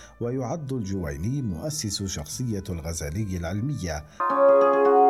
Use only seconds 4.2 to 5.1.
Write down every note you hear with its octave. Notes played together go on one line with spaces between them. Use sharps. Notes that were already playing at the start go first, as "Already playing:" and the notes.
Already playing: D#4 F4
C#4
G#4
G#4
G#4
F#4